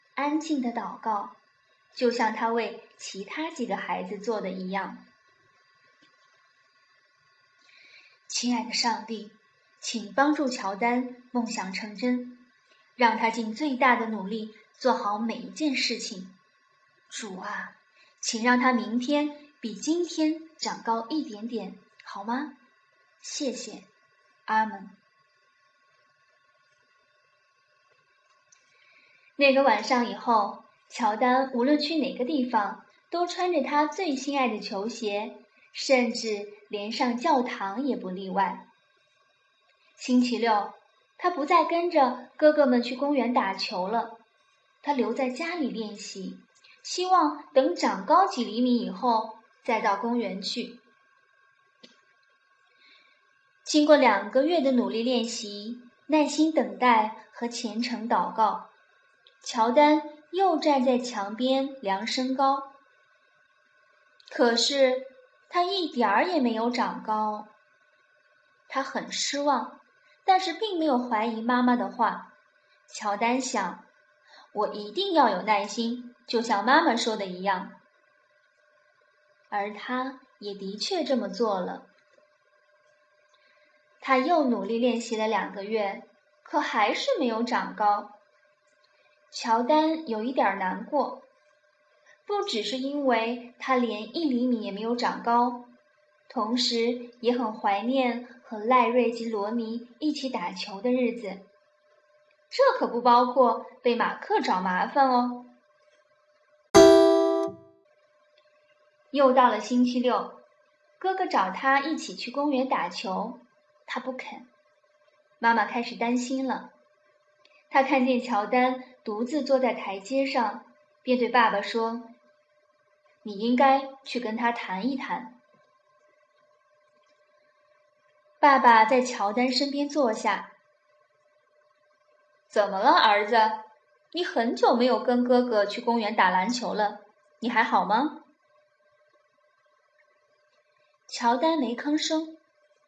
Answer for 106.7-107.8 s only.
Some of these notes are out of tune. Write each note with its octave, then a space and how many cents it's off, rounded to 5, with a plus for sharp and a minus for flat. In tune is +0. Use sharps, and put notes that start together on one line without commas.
E4 +0 G4 +0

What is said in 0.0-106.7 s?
安静的祷告，就像他为其他几个孩子做的一样。亲爱的上帝，请帮助乔丹梦想成真，让他尽最大的努力。做好每一件事情，主啊，请让他明天比今天长高一点点，好吗？谢谢，阿门。那个晚上以后，乔丹无论去哪个地方，都穿着他最心爱的球鞋，甚至连上教堂也不例外。星期六，他不再跟着哥哥们去公园打球了。他留在家里练习，希望等长高几厘米以后再到公园去。经过两个月的努力练习、耐心等待和虔诚祷告，乔丹又站在墙边量身高。可是他一点儿也没有长高。他很失望，但是并没有怀疑妈妈的话。乔丹想。我一定要有耐心，就像妈妈说的一样。而他也的确这么做了。他又努力练习了两个月，可还是没有长高。乔丹有一点难过，不只是因为他连一厘米也没有长高，同时也很怀念和赖瑞及罗尼一起打球的日子。这可不包括被马克找麻烦哦。